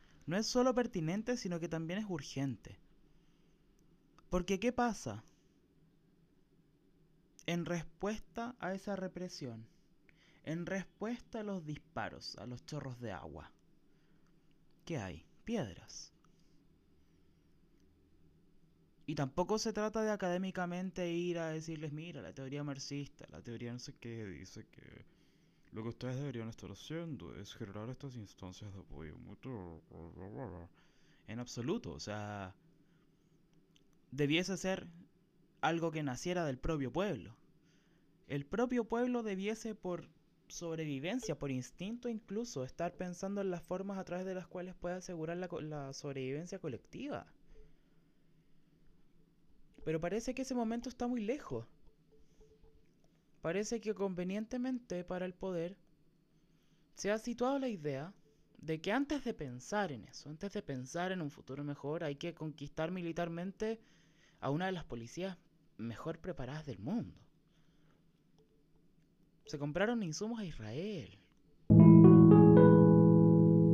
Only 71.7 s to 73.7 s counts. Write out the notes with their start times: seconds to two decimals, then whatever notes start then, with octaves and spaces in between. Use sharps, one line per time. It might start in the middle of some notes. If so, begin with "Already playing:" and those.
Already playing: A2 E3 G#3
71.80 E4
72.04 F#4
72.31 G#4
72.57 B4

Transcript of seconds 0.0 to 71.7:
no es solo pertinente, sino que también es urgente. Porque ¿qué pasa? En respuesta a esa represión, en respuesta a los disparos, a los chorros de agua, ¿qué hay? Piedras. Y tampoco se trata de académicamente ir a decirles, mira, la teoría marxista, la teoría no sé qué, dice que lo que ustedes deberían estar haciendo es generar estas instancias de apoyo mutuo. En absoluto, o sea, debiese ser algo que naciera del propio pueblo. El propio pueblo debiese por sobrevivencia, por instinto incluso, estar pensando en las formas a través de las cuales puede asegurar la, la sobrevivencia colectiva. Pero parece que ese momento está muy lejos. Parece que convenientemente para el poder se ha situado la idea de que antes de pensar en eso, antes de pensar en un futuro mejor, hay que conquistar militarmente a una de las policías mejor preparadas del mundo. Se compraron insumos a Israel.